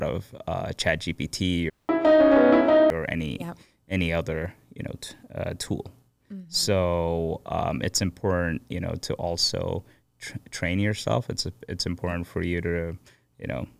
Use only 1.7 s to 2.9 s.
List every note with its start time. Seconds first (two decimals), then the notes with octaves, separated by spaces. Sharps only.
1.89 E4
2.05 D#4
2.20 C#4
2.31 C#4
2.36 B3
2.52 E4
2.68 D#4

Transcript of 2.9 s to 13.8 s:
or any Yep. any other you know t- uh, tool. So um, it's important, you know, to also tr- train yourself. It's it's important for you to, you know,